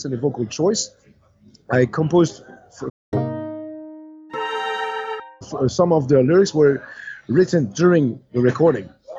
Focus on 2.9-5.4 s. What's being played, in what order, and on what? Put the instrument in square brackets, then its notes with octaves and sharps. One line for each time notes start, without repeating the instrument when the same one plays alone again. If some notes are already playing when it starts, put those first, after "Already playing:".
[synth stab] G#2 C3 A#3 [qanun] D#4
[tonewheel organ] A4 [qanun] C5 [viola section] G5 A#5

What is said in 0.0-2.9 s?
and the vocal choice, I composed for,